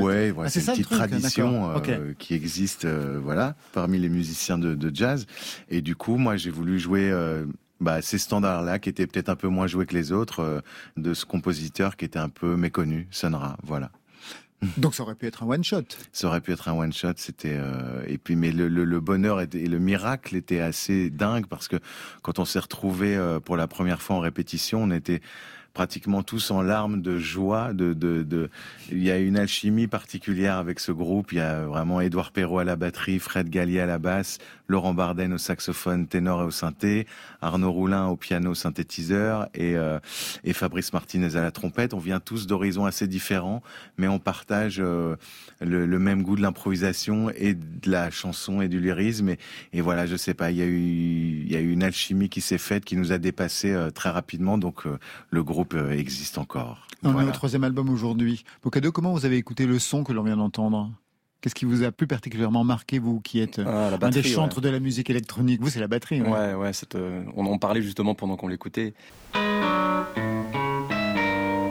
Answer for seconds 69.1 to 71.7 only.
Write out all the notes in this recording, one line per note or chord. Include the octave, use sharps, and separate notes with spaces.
G#3 B4
F#3 D4
A2
C#3
G#2 E5
G2 A#4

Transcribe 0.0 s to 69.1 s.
Ouais, voilà, Ah, c'est ça, une petite truc, tradition euh, qui existe, euh, voilà, parmi les musiciens de, de jazz. Et du coup, moi, j'ai voulu jouer. Euh, bah, ces standards-là qui étaient peut-être un peu moins joués que les autres euh, de ce compositeur qui était un peu méconnu, Sonra, voilà. Donc ça aurait pu être un one shot. Ça aurait pu être un one shot, c'était euh, et puis mais le, le, le bonheur était, et le miracle était assez dingue parce que quand on s'est retrouvé pour la première fois en répétition, on était pratiquement tous en larmes de joie. De, de, de, il y a une alchimie particulière avec ce groupe. Il y a vraiment Édouard Perrault à la batterie, Fred Gallier à la basse, Laurent Barden au saxophone ténor et au synthé, Arnaud Roulin au piano synthétiseur et, euh, et Fabrice Martinez à la trompette. On vient tous d'horizons assez différents, mais on partage euh, le, le, même goût de l'improvisation et de la chanson et du lyrisme. Et, et, voilà, je sais pas, il y a eu, il y a eu une alchimie qui s'est faite, qui nous a dépassé euh, très rapidement. Donc euh, le groupe existe encore. On voilà. est au troisième album aujourd'hui. Bocado, comment vous avez écouté le son que l'on vient d'entendre? Qu'est-ce qui vous a plus particulièrement marqué, vous qui êtes ah, batterie, un des chantres ouais. de la musique électronique? Vous, c'est la batterie. Ouais, ouais. ouais cette, euh, on en parlait justement pendant qu'on l'écoutait.